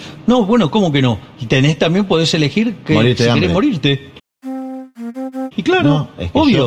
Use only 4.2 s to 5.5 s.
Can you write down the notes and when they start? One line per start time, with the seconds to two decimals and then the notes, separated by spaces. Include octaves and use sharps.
4.43 C4
4.97 A#3
5.15 C4
5.33 C4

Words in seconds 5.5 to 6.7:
Y claro, No, es que obvio.